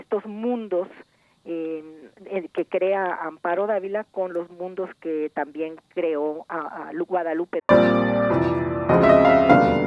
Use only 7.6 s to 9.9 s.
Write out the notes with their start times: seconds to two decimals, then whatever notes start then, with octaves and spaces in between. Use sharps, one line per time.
7.69 A#1 A#2 G3 C4 D5
8.30 F2 C3 E3
8.89 D2 C#3 F3 G#3 C4 D#5
9.03 E5
9.09 D#5
9.25 F5
9.29 E5
9.49 E1 D#2 D3 G3 B3 F5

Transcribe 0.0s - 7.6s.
estos mundos que crea Amparo Dávila con los mundos que también creó a, Guadalupe